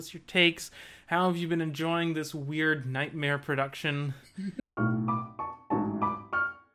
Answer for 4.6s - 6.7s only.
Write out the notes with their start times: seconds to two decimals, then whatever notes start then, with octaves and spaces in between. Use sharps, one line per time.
4.77 B1 A2 F#3 C#6 F6
5.08 B5 D6
5.39 A5 C#6
5.70 A1 G#2 F#3 C#4 A5 C#6
6.02 B5 D6
6.33 C#6 F6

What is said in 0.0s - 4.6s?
us your takes. How have you been enjoying this weird nightmare production?